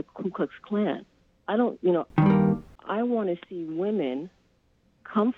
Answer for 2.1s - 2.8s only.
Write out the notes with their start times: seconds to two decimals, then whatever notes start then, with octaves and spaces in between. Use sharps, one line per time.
2.18 D#3
2.22 G2
2.26 G3
2.30 A#3